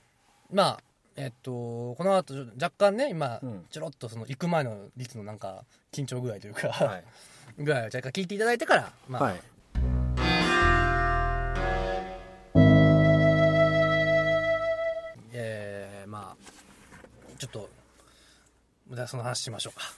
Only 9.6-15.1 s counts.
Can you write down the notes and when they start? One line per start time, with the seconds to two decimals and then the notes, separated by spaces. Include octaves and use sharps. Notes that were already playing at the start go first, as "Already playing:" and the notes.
9.75 B1
10.17 B2 D#3 F3
10.41 C3 B3 F4
10.62 E1
11.55 F#2
12.55 G#1 E5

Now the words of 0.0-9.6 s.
まあ、えっと、この後若干ね、今うん、ちょろっとその行く前の率のなんか緊張具合というか、はい。ぐらいを若干聞いていただいてから、まあ、はい